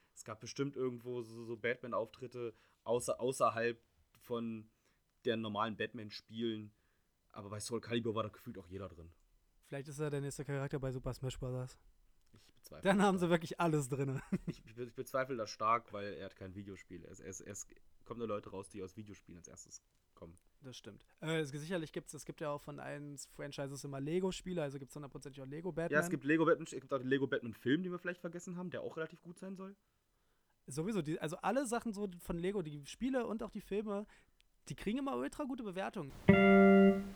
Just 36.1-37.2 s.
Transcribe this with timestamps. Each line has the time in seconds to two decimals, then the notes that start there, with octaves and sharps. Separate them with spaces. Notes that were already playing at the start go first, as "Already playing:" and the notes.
36.29 G3 F5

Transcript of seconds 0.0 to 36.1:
Es gab bestimmt irgendwo so, so Batman-Auftritte außer, außerhalb von der normalen Batman-Spielen. Aber bei Soul Calibur war da gefühlt auch jeder drin. Vielleicht ist er der nächste Charakter bei Super Smash Bros. Ich bezweifle. Dann haben sie wirklich alles drin. Ich, bezweifle das stark, weil er hat kein Videospiel. Es, es, es kommen nur Leute raus, die aus Videospielen als erstes kommen. Das stimmt. Äh, es, sicherlich gibt es, es gibt ja auch von allen Franchises immer Lego-Spiele, also gibt es hundertprozentig auch Lego Batman. Ja, es gibt Lego Batman, es gibt auch den Lego Batman Film, den wir vielleicht vergessen haben, der auch relativ gut sein soll. Sowieso, die, also alle Sachen so von Lego, die Spiele und auch die Filme, die kriegen immer ultra gute Bewertungen.